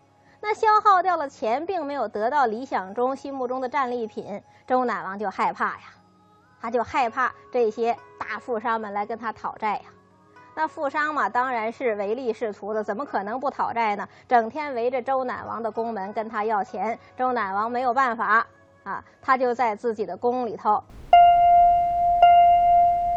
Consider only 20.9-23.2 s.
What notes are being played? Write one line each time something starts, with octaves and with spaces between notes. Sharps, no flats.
F5
F5